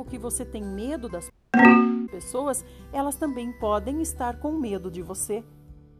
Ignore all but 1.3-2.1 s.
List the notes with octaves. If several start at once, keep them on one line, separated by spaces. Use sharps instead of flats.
A#3
C4
F#4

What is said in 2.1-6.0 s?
pessoas, elas também podem estar com medo de você.